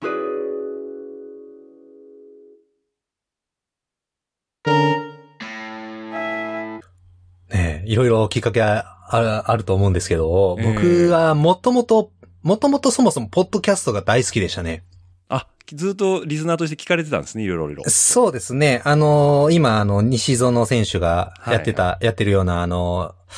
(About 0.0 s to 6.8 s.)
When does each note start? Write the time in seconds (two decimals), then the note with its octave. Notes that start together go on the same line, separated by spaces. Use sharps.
0.02 C#4 E4 F#4 G#4 B4 D5
4.66 D3 C#4 A#4
5.41 A2
6.12 E5 G#5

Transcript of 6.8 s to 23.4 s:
ねえいろいろきっかけあると思うんですけど、ええ僕はもともと、もともとそもそもポッドキャストが大好きでしたね。あ、ずっとリスナーとして聞かれてたんですね、いろいろいろ。そうですね。あのー今、あの、西園選手がやってた、やってるような、あのー